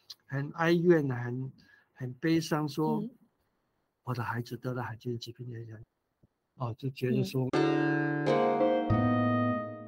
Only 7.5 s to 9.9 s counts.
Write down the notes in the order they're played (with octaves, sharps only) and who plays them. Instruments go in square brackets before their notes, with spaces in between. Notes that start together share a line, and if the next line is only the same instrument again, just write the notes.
[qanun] D3 A5 A#5 [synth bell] E4 F#4 G#4
[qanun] G#3 A#3 F#5 [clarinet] C5
[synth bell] D#4 [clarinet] C5
[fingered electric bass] A2 A3 B3 [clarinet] D#5